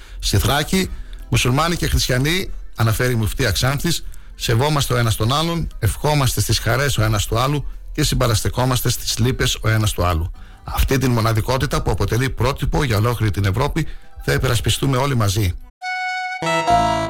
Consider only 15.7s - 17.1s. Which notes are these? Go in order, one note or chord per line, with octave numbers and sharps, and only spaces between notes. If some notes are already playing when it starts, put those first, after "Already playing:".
F#5
E3 E5 A#5
A1 E4 F5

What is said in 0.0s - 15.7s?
Στη Θράκη, μουσουλμάνοι και χριστιανοί, αναφέρει η Μουφτία Ξάνθη, σεβόμαστε ο ένας τον άλλον, ευχόμαστε στις χαρές ο ένας του άλλου και συμπαραστεκόμαστε στις λύπες ο ένας του άλλου. Αυτή την μοναδικότητα που αποτελεί πρότυπο για ολόκληρη την Ευρώπη θα υπερασπιστούμε όλοι μαζί.